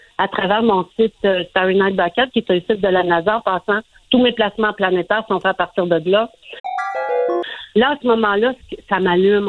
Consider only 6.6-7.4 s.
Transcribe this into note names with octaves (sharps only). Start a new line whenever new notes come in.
F#5 G5
G5 D6 F6 G#6 B6
C5 E5 G#5
B4 C#5 F5
F4 C#6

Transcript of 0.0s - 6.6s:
à travers mon site euh, Starry Night Bucket, qui est un site de la NASA en passant, tous mes placements planétaires sont faits à partir de là.